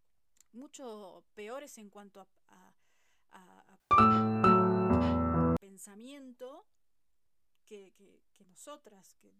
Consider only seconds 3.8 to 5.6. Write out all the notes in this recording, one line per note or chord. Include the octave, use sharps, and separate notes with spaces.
D6
A2 E6
F#3 A3 E6
E2
E3 B3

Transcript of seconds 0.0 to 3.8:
mucho peores en cuanto a, a,